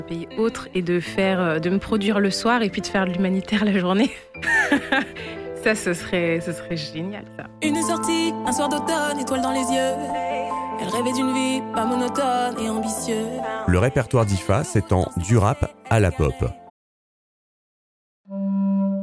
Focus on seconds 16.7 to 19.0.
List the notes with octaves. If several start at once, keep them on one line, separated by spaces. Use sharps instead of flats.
G3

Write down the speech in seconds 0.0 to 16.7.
pays autre et de faire, euh, de me produire le soir et puis de faire de l'humanitaire la journée. ça, ce serait, ce serait génial, ça. Une sortie, un soir d'automne, étoile dans les yeux. Elle rêvait d'une vie pas monotone et ambitieuse. Le répertoire d'IFA s'étend du rap à la pop.